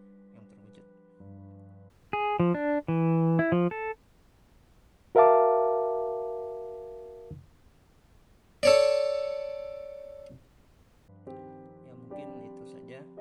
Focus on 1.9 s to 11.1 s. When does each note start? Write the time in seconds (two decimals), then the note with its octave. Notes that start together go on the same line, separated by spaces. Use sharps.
2.13 G#4
2.40 F3
2.55 D4
2.88 E3
3.39 E4
3.52 F3
3.71 A4
5.15 F#4 A#4 E5 F5 A5 D6
8.63 A4 C#5 D5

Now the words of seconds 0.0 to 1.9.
yang terwujud